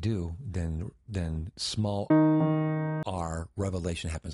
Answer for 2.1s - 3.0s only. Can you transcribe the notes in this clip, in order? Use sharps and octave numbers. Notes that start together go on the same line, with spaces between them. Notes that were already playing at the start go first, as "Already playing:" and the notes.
Already playing: D#3 D#4
D#3